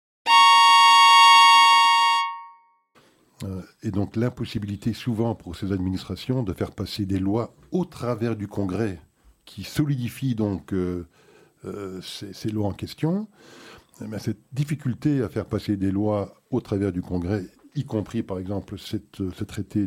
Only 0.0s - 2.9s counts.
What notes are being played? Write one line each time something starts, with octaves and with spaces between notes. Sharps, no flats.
A#5 C#6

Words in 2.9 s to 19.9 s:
euh, et donc l'impossibilité souvent pour ces administrations de faire passer des lois au travers du Congrès qui solidifient donc euh, euh, ces, lois en question. Mais cette difficulté à faire passer des lois au travers du Congrès, y compris par exemple cette, ce traité